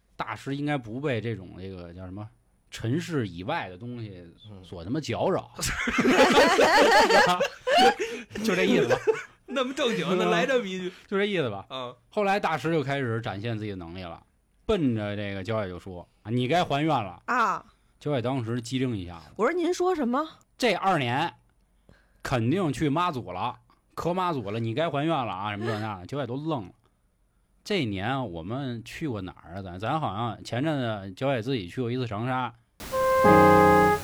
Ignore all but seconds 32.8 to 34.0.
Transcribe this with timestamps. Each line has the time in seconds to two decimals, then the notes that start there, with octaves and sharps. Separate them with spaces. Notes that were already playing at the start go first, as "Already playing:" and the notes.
32.94 C5
33.24 F#2 D#3 G#4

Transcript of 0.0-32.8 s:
大师应该不被这种这个叫什么尘世以外的东西所他妈搅扰，就这意思吧，那么正经的来这么一句，就这意思吧。嗯，后来大师就开始展现自己的能力了，奔着这个焦野就说：“啊，你该还愿了。啊！”焦野当时机灵一下子，我说您说什么？这二年肯定去妈祖了，磕妈祖了，你该还愿了啊，什么这那的，焦野都愣了。这一年我们去过哪儿啊？咱咱好像前阵子焦野自己去过一次长沙，